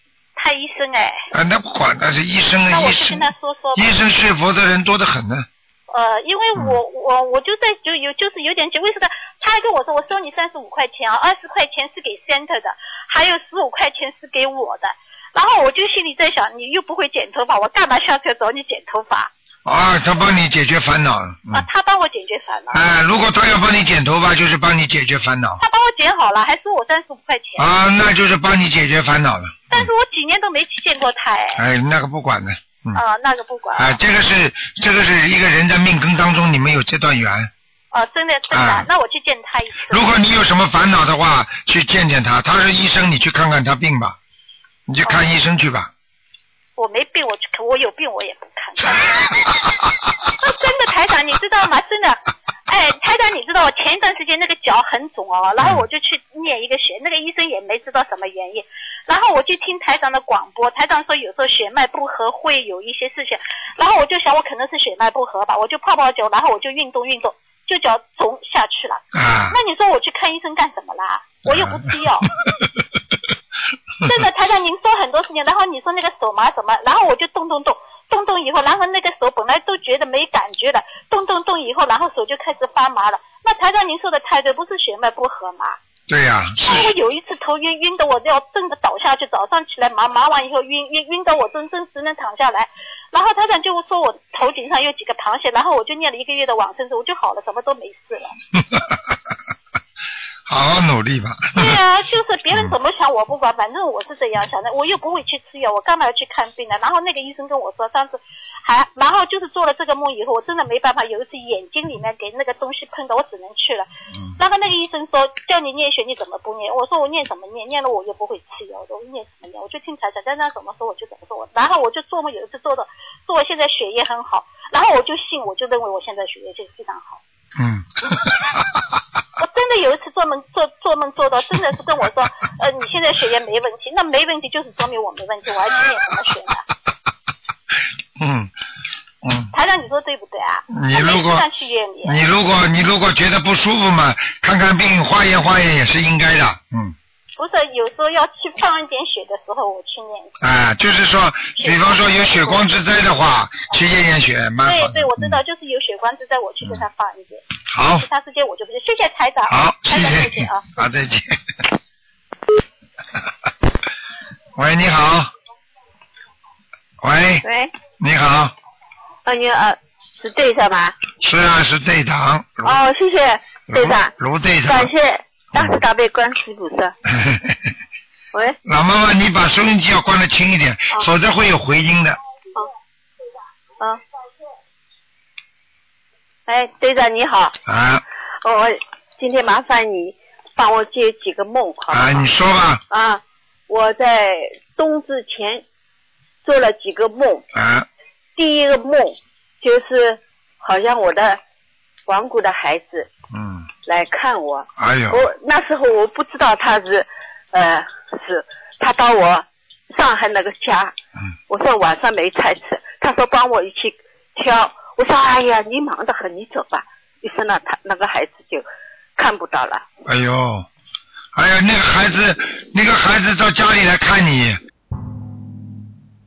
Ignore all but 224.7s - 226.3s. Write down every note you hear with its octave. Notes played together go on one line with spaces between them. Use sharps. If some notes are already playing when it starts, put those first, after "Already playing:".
G#2 D3 G3 B3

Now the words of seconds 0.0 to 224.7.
他医生哎。啊，那不管，那是医生啊，医生那我去跟，他说说。医生学佛的人多得很呢。呃，因为我我我就在就有就是有点为什么 他还跟我说我收你三十五块钱啊，二十块钱是给 center 的，还有十五块钱是给我的。然后我就心里在想，你又不会剪头发，我干嘛下次要找你剪头发？啊，他帮你解决烦恼啊，他帮我解决烦恼。哎，如果他要帮你剪头发，就是帮你解决烦恼他帮我剪好了，还收我三十五块钱。啊，那就是帮你解决烦恼了。但是我几年都没去见过他哎。哎，那个不管的，嗯，啊，那个不管。啊，这个是这个是一个人在命根当中，你们有这段缘。啊，真的真的，啊那我去见他一次。如果你有什么烦恼的话，去见见他，他是医生，你去看看他病吧，你去看医生去吧。我没病，我去看，我有病我也不看。那 真的台长，你知道吗？真的，哎，台长，你知道我前一段时间那个脚很肿哦，然后我就去念一个血，那个医生也没知道什么原因，然后我就听台长的广播，台长说有时候血脉不和会有一些事情，然后我就想我可能是血脉不和吧，我就泡泡脚，然后我就运动运动，就脚肿下去了。啊那你说我去看医生干什么啦？我又不吃药。真的，台长，您说很多事情，然后你说那个手麻什么，然后我就动动动，动动以后，然后那个手本来都觉得没感觉的，动动动以后，然后手就开始发麻了。那台长您说的太对，不是血脉不和吗？对呀、那我有一次头晕晕的，我要真的倒下去，早上起来麻麻完以后晕晕晕的我真真只能躺下来。然后他长就说我头顶上有几个螃蟹，然后我就念了一个月的往生咒，我就好了，什么都没事了。好好努力吧。对啊， 就是别人怎么想我不管，反正我是这样想的，我又不会去吃药，我干嘛要去看病呢？然后那个医生跟我说，上次还，然后就是做了这个梦以后，我真的没办法，有一次眼睛里面给那个东西碰到，我只能去了。然后那个医生说叫你念血，你怎么不念？我说我念什么念？念了我又不会吃药，我念什么念？我就听台长在那怎么说我就怎么做。然后我就做梦有一次做的，做我现在血液很好，然后我就信，我就认为我现在血液就非常好。嗯，我真的有一次做梦做做梦做到，真的是跟我说，呃，你现在血液没问题，那没问题就是说明我没问题，我还去验什么血呢？嗯嗯，台长，你说对不对啊？你如果你如果你如果觉得不舒服嘛，看看病化验化验也是应该的。嗯，不是有时候要去放一点血的时候，我去念。啊，就是说，比方说有血光之灾的话，去验验血蛮好。对对，我知道，就是有血光之灾，我去给他放一点。好其他时间我就不去。谢谢台长。好，谢谢见啊。好，再见。喂，你好。喂，喂，你好，啊，你呃是队长吗？是啊，是队长，哦，谢谢队长，卢队长。感谢大慈大悲观世菩萨。喂，老妈妈，你把收音机要关的轻一点，否则会有回音的。啊，哎，队长你好，啊我今天麻烦你帮我解几个梦？啊，你说吧。啊，我在冬至前做了几个梦，啊第一个梦就是好像我的亡故的孩子嗯，来看我，哎呦，我那时候我不知道他是，呃，是他到我上海那个家，嗯。我说晚上没菜吃，他说帮我一起挑，我说哎呀，你忙得很，你走吧。于是呢，他那个孩子就看不到了。哎呦，哎呀，那个孩子，那个孩子到家里来看你，